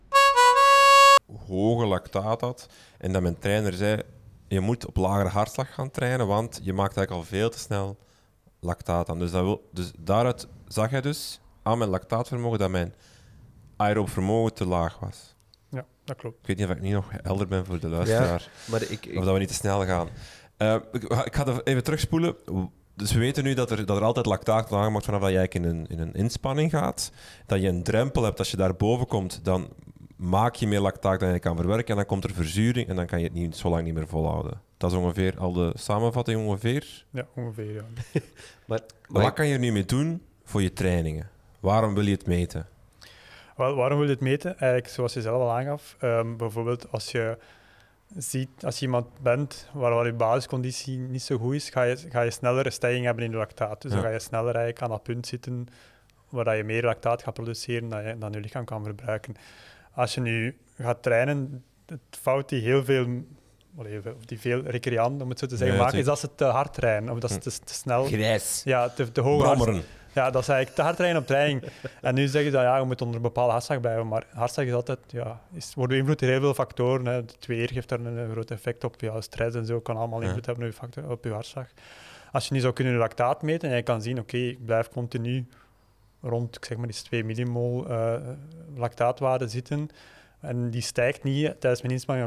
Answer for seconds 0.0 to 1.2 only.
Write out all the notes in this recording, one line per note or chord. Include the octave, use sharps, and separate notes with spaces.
C#5
B4
C#5